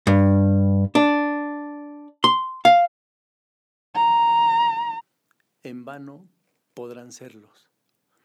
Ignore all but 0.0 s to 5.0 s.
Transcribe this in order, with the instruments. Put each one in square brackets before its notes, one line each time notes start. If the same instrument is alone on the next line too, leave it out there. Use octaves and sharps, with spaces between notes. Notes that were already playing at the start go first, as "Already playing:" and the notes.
[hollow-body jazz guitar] G2
D4
C6
F5
[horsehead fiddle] A#5